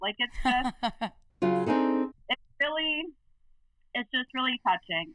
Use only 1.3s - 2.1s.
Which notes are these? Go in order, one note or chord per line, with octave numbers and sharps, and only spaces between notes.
C#3 F#3 F4
C4 D4 D#4 G#4 A4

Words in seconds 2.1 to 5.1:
it's really, it's just really touching.